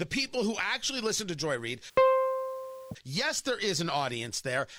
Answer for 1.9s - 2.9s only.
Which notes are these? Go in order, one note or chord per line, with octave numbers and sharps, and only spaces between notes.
C5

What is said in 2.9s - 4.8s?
Yes, there is an audience there.